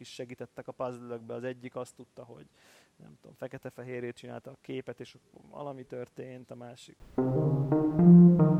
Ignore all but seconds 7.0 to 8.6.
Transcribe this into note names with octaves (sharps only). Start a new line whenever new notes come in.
C3
D#3
C#3
D#3
F3
D#3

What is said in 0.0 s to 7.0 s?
is segítettek a puzzle Az egyik azt tudta, hogy nem tudom, fekete-fehérét csinálta a képet, és valami történt, a másik.